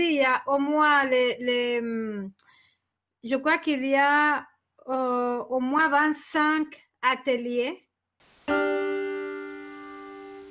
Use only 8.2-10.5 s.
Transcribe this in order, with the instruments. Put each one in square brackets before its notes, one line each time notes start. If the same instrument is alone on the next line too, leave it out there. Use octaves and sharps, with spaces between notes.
[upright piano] D4 G4 F6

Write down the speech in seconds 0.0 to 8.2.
il y a au moins les, hum, je crois qu'il y a euh, au moins 25 ateliers.